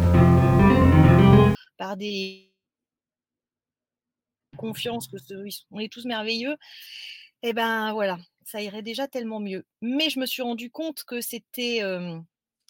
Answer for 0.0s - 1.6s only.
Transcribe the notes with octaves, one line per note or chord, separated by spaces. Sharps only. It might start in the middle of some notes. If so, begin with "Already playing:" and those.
Already playing: F2
C3 F3
G1 F3
F1 G3
C4
F2 C4
D#3
C3 F3
G3
F1
G#3